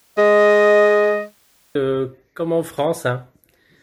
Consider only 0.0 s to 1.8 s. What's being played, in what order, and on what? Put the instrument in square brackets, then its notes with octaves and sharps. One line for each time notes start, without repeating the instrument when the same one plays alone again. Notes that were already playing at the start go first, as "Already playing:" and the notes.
[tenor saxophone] G#3 [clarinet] D#5